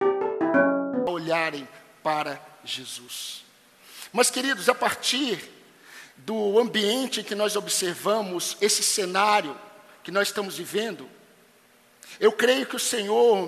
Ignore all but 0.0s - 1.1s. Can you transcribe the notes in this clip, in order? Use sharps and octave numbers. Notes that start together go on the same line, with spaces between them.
G4
A4
E4
C#4
B3